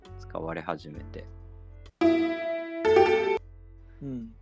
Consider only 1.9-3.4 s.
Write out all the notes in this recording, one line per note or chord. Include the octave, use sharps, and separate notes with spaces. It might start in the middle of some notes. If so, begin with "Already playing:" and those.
E4
A4
G4
A4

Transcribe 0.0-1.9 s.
使われ始めて。